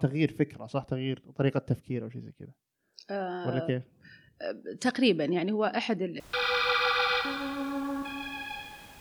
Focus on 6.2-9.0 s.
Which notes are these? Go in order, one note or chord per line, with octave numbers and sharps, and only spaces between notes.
B4 G5 G#5 D6 D#6 F6
C#4
G#5